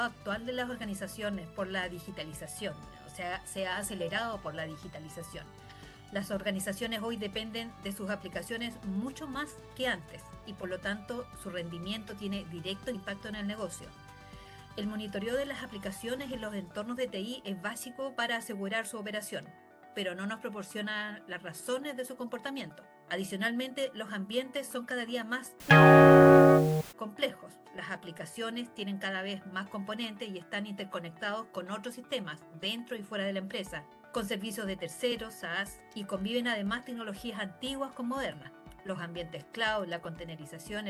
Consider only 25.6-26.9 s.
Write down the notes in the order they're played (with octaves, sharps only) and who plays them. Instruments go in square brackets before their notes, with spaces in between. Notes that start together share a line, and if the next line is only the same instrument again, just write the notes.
[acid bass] D#3 [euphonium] C#4 [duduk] F#4 [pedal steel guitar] D#5 G#5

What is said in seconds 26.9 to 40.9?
complejos. Las aplicaciones tienen cada vez más componentes y están interconectados con otros sistemas dentro y fuera de la empresa, con servicios de terceros, SaaS, y conviven además tecnologías antiguas con modernas, los ambientes cloud, la containerización,